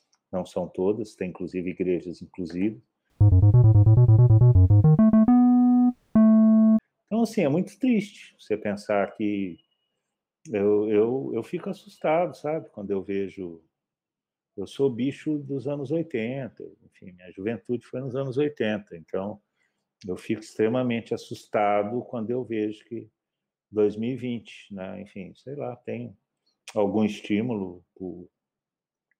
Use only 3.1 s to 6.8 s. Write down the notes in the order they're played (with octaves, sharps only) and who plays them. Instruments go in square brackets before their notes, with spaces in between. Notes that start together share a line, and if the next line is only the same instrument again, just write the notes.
[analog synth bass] G#2
F#2
G#2
B2
A2
G#2
A2
B2
A2
B2
A2
B2
F#2
G#2
D#3
A3
A3
B3
A3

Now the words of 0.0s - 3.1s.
não são todas, tem inclusive igrejas inclusivas,